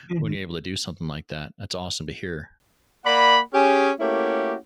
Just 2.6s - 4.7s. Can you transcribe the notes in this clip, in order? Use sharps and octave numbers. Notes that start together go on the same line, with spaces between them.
A#3 D5 F#5 B5
C#4 G4 G#4
A3 A#3 C#4 E4 F#4 G4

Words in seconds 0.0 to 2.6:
when you're able to do something like that. That's awesome to hear.